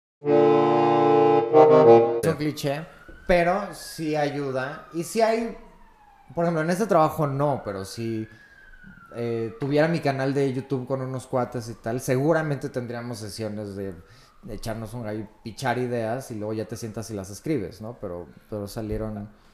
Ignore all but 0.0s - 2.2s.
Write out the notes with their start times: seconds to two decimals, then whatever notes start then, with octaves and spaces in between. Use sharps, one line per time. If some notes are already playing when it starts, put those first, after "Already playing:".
0.24 A#2 D3
1.51 C3 D#3
1.67 C3 D#3
1.83 A#2